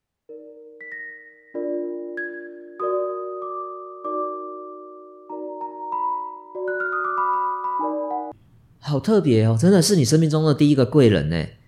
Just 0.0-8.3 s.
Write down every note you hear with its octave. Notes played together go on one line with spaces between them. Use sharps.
D#4 A#4 D5
B6
A#6
D4 F4 A#4 D5
G#6
F#4 A#4 D5 D#6
D6
D#4 F#4 A#4 D5 D6
D#4 F#4 A#4 D5 A#5
A#5
B5
F#4 D5
F#6
F6
D#6
D6
B5
B5
B5
D#4 A#4 D5 G#5
F#5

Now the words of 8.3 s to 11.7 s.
好特别哦，真的是你生命中的第一个贵人呢。